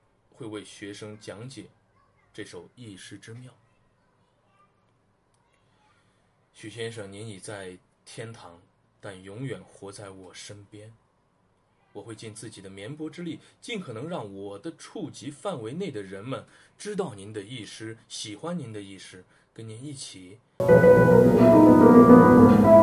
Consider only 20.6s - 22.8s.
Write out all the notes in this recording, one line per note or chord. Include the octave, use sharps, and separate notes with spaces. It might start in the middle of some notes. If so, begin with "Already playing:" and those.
Already playing: B2 C#5
B1 B4
B4
B1 B4
A#4
A#2 G#4
E4
A#2 D#4
B3
A#1 A#3
A#3
A#1 B3
B3
G#2 A#3
E4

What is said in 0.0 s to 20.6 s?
会为学生讲解这首译诗之妙。许先生，您已在天堂，但永远活在我身边。我会尽自己的绵薄之力，尽可能让我的触及范围内的人们知道您的意诗，喜欢您的意诗，跟您一起